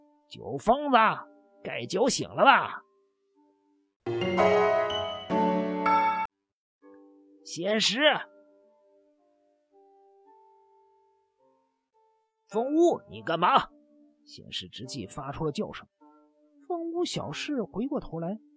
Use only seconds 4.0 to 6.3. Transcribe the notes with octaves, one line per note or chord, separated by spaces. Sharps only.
A#2
F#3 C7 F7
G#4 D#5 E5 F#5 B5 C6
F#7
F#3 A3 D4
A5 E6 G#6 C#7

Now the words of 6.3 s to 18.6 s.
仙师，风屋，你干嘛？仙师之际发出了叫声。风屋小士回过头来，